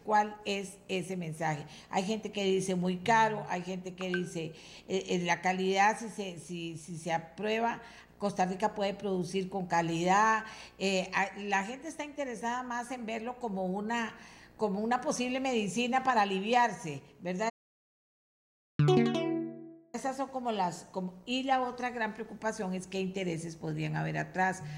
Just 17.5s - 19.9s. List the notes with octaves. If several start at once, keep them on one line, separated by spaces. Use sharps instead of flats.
D3
F#4
A#3
F#4
E4